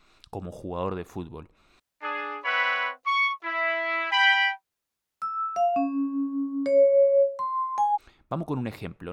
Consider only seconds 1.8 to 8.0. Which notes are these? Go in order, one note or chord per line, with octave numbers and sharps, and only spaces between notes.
D4 G#4
C4 B4 C#5 E5 F#5 B5
C#6
E4
G5 B5
E6
F5
C#4
C#5
C6
G#5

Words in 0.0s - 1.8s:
como jugador de fútbol.